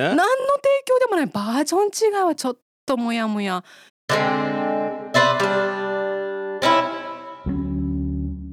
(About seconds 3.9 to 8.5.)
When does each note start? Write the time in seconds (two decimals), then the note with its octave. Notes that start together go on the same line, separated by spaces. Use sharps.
4.09 D3 G#3 C4
5.14 B4 C5 D5 E5
5.40 G3 D4
6.62 C4 C#4 D#4 E4
7.46 D2 F#3 G#3 C#4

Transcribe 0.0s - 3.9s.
何の提供でもない。バージョン違いはちょっとモヤモヤ